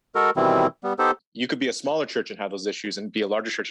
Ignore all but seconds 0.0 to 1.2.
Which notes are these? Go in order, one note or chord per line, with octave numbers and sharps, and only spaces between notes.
G#3 F#4 A4 A#4
B2 D#3 E3 G3 C4 E4
G3 B3
B3 D#4 G4 A4 C5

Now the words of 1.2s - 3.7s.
you could be a smaller church and have those issues, and be a larger church